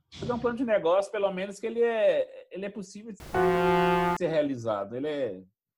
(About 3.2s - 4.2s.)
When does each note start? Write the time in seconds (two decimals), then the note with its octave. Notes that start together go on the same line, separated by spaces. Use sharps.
3.34 F3 F#4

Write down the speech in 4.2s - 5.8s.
ser realizado. Ele é,